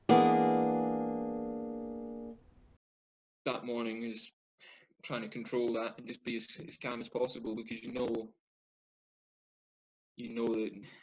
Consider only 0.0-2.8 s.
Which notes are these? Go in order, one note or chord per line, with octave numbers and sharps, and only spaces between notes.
E3 G#3 A#3 B3 D4 G#4